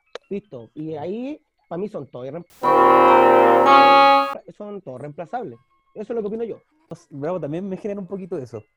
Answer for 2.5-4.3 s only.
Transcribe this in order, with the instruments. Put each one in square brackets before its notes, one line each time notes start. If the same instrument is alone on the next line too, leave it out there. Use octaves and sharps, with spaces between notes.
[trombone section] D#2 A#2 C4 [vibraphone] B5 C#6
[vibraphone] D5 A#5
[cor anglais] C#4 [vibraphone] G#5 D#6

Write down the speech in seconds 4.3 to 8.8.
son todos reemplazables. Eso es lo que opino yo. Bravo, también me genera un poquito de eso.